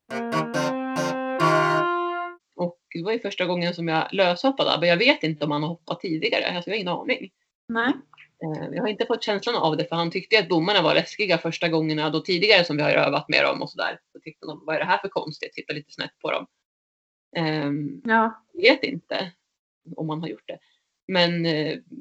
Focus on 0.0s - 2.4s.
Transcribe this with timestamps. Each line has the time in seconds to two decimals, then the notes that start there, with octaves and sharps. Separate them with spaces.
0.10 C3 A#3
0.32 C3 D#3
0.53 D3 F3 C4
0.96 D3 F3
1.39 C3 D#3 F4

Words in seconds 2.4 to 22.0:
och det var ju första gången som jag löshoppade Abbe. Jag vet inte om han har hoppat tidigare. Alltså jag har ingen aning. Nej. Eh, Jag har inte fått känslan av det för han tyckte att bommarna var läskiga första gångerna då tidigare som vi har övat med dem och sådär. Så tyckte de, vad är det här för konstigt? Titta lite snett på dem. Ehm, Ja. Vet inte om han har gjort det. Men eh,